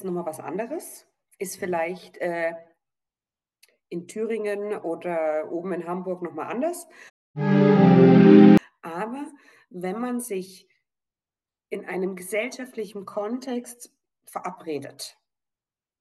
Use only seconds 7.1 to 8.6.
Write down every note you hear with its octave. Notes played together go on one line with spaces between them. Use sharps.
D3 G3 D4 G#4
C3 F3 C4 G4
F3 G#3 C4 D#4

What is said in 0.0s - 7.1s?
nochmal was anderes. Ist vielleicht äh, in Thüringen oder oben in Hamburg nochmal anders.